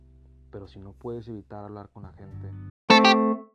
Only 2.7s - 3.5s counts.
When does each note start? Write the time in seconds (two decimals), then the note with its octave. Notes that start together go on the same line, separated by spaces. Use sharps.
2.90 A3 C4 A4
3.05 G4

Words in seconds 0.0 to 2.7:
Pero si no puedes evitar hablar con la gente